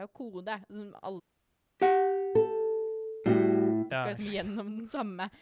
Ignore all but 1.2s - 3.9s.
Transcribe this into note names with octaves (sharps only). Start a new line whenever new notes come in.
G4 F#5
A4
A2 G3 F#4 G4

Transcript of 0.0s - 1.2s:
å kode. Sånn, alle